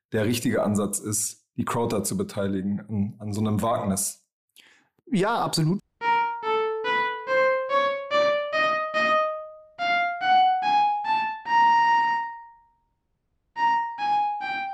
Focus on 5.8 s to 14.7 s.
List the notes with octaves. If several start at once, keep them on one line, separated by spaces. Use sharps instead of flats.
A#4
A4
B4
C5
C#5
D5
D#5
D#5
F5
F#5
G#5
A5
A#5
A#5
G#5
G5